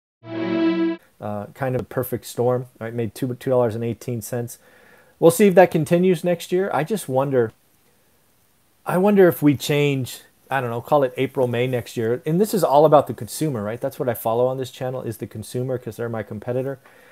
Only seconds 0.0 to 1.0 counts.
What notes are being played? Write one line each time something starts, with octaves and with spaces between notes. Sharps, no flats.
A#2 F#3 E4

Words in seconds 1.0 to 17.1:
Uh, kind of a perfect storm. Right, made two two dollars and eighteen cents. We'll see if that continues next year. I just wonder I wonder if we change, I don't know, call it April, May next year. And this is all about the consumer, right? That's what I follow on this channel is the consumer because they're my competitor.